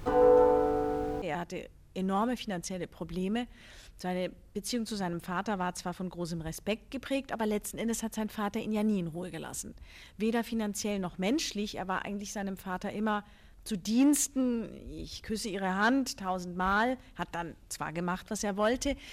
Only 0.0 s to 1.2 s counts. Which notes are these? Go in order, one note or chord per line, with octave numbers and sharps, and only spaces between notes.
D3 G3 B3 B4
A4
A4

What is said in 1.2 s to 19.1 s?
Er hatte enorme finanzielle Probleme. Seine Beziehung zu seinem Vater war zwar von großem Respekt geprägt, aber letzten Endes hat sein Vater ihn ja nie in Ruhe gelassen. Weder finanziell noch menschlich. Er war eigentlich seinem Vater immer zu Diensten. Ich küsse ihre Hand tausendmal. Hat dann zwar gemacht, was er wollte,